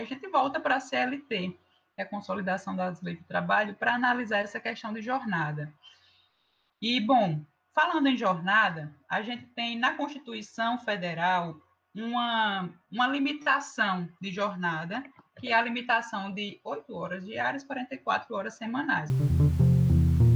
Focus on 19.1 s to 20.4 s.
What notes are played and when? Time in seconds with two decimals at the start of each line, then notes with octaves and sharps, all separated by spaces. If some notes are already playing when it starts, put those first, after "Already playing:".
Already playing: C3
19.20 D3
19.30 E2
19.40 D3
19.59 C3 F3
19.90 E2
20.20 A#2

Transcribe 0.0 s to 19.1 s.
e a gente volta para a CLT, é a consolidação das leis do trabalho, para analisar essa questão de jornada. E, bom, falando em jornada, a gente tem na Constituição Federal uma, uma limitação de jornada, que é a limitação de 8 horas diárias, 44 horas semanais.